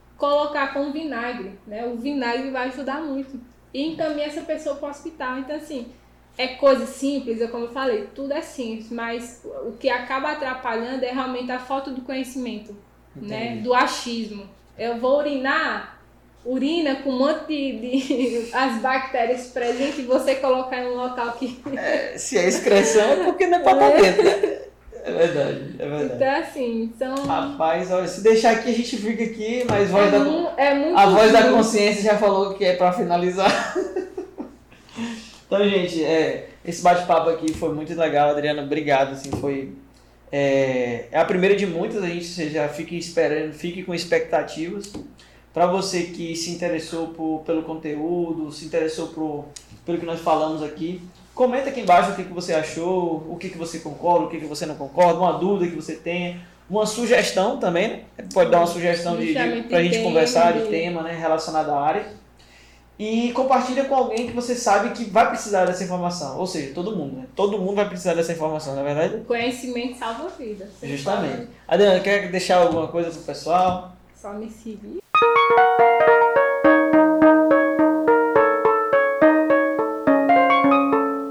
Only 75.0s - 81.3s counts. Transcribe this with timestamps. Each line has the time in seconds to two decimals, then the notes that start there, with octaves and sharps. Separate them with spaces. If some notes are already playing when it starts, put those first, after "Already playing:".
75.15 D#6
75.22 A#4
75.36 C#6
75.50 A#4
75.57 F#5
75.79 A#4 F5
76.00 D#5
76.07 A#4
76.21 A#5
76.36 C#5
76.64 D#4 C#5
76.93 D#4
77.22 D#4
77.51 C#5
77.79 D#4
78.08 A#4
78.36 A4 C#5
78.65 A4
78.93 C#5
79.22 D#4 D#5
79.50 C#5
79.79 A4
80.07 C#4 D#5
80.29 F5
80.36 C5
80.50 C#6
80.64 C#4
80.71 D#6
80.93 A4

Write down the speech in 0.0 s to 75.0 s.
colocar com vinagre, né? O vinagre vai ajudar muito. E encaminhar essa pessoa para o hospital. Então, assim, é coisa simples, é como eu falei, tudo é simples, mas o que acaba atrapalhando é realmente a falta do conhecimento, né? Do achismo. Eu vou urinar, urina com um monte de, de as bactérias presentes e você colocar em um local que. É, se é excreção é porque não é pra é. dentro, né? É verdade, é verdade. Então, assim, são. Rapaz, olha, se deixar aqui, a gente fica aqui, mas voz é da. Mu, é muito a voz da consciência já falou que é pra finalizar. Então, gente, é, esse bate-papo aqui foi muito legal, Adriana. Obrigado, assim, foi é, é, a primeira de muitas. A gente já fique esperando, fique com expectativas. Para você que se interessou por, pelo conteúdo, se interessou por, pelo que nós falamos aqui, comenta aqui embaixo o que, que você achou, o que, que você concorda, o que, que você não concorda, uma dúvida que você tenha, uma sugestão também, né? Pode dar uma sugestão de, de, para a gente conversar de tema né, relacionado à área e compartilha com alguém que você sabe que vai precisar dessa informação. Ou seja, todo mundo, né? Todo mundo vai precisar dessa informação, na é verdade? O conhecimento salva vidas. Justamente. Adriana, quer deixar alguma coisa pro pessoal? Só me seguir.